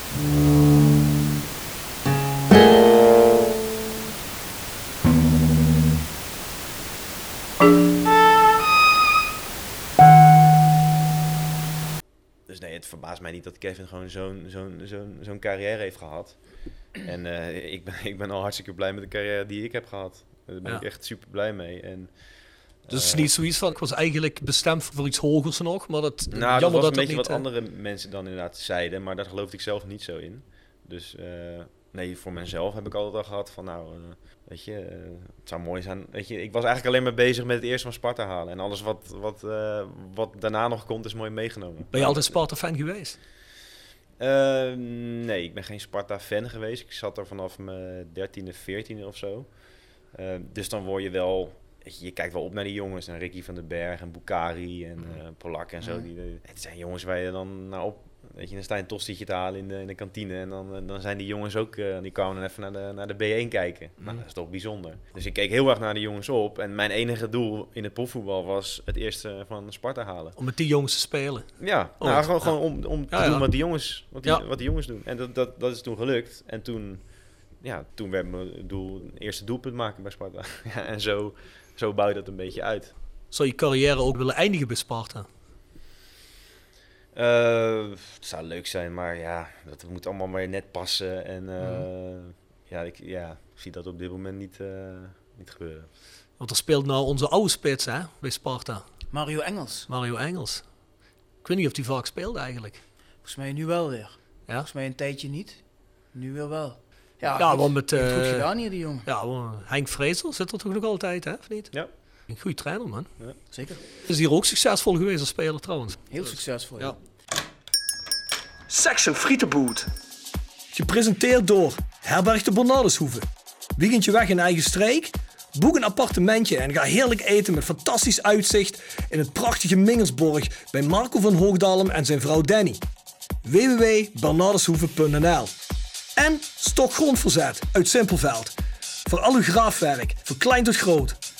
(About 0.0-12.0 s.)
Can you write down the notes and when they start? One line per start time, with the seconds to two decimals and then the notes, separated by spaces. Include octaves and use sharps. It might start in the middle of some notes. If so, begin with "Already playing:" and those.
0.14 D2
2.05 C#3
2.51 A#2 A3 G#4 D#5 F#5
5.04 D#2 B3
7.60 F3 D4 G#4
8.08 A4
8.62 D#6
9.99 D#3 F#5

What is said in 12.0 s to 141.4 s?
dus nee, het verbaast mij niet dat Kevin gewoon zo'n zo'n zo'n zo'n carrière heeft gehad. En ik, ben, ik ben al hartstikke blij met de carrière die ik heb gehad. Daar ben Ja. ik echt super blij mee. En, Dus niet zoiets van, ik was eigenlijk bestemd voor iets hogers nog, maar dat, nou, jammer dat was een beetje wat eh, andere mensen dan inderdaad zeiden, maar daar geloofde ik zelf niet zo in. Dus eh, nee, voor mezelf heb ik altijd al gehad van, nou, eh, weet je, het zou mooi zijn. Weet je, ik was eigenlijk alleen maar bezig met het eerste van Sparta halen. En alles wat, wat, wat daarna nog komt, is mooi meegenomen. Ben je altijd Sparta-fan geweest? Eh, nee, ik ben geen Sparta-fan geweest. Ik zat er vanaf mijn dertiende, veertiende of zo. Eh, dus dan word je wel... Je, je kijkt wel op naar die jongens. Naar Ricky van den Berg en Bukari en eh Polak en zo. Ja. Die, die- het zijn jongens waar je dan naar op... Weet je, dan sta je een tostietje te halen in de, in de kantine. En dan, eh, dan zijn die jongens ook... eh, die kwamen dan even naar de, naar de B1 kijken. Nou, dat is toch bijzonder. Dus ik keek heel erg naar die jongens op. En mijn enige doel in het profvoetbal was het eerste van Sparta halen. Om met die jongens te spelen. Ja, Oh, nou, gewoon, ja. gewoon om, om te Ja, ja. doen wat die jongens, wat die, wat die jongens doen. En dat, dat, dat is toen gelukt. En toen, ja, toen werd mijn doel, eerste doelpunt maken bij Sparta. ja, en zo, zo bouw je dat een beetje uit. Zou je carrière ook willen eindigen bij Sparta? Eh, het zou leuk zijn, maar ja, dat moet allemaal maar net passen. En eh, ja, ik, ja, ik zie dat op dit moment niet, eh, niet gebeuren. Want er speelt nou onze oude spits hè, bij Sparta. Mario Engels. Mario Engels. Ik weet niet of hij vaak speelt eigenlijk. Volgens mij nu wel weer. Ja? Volgens mij een tijdje niet. Nu weer wel. Ja, goed. want met... Heeft goed eh, gedaan hier, die jongen. Ja, want Henk Vrezer zit er toch nog altijd, hè? Of niet? Ja. Een goede trainer, man. Zeker. Is hier ook succesvol geweest als speler trouwens. Heel succesvol. Ja. Section Frietenboot. Gepresenteerd door Herberg de Bernardeshoeve. Weekendje weg in eigen streek? Boek een appartementje en ga heerlijk eten met fantastisch uitzicht in het prachtige Mingersborg bij Marco van Hoogdalem en zijn vrouw Danny. www.bernardeshoeve.nl En Stokgrondverzet uit Simpelveld. Voor al uw graafwerk, van klein tot groot.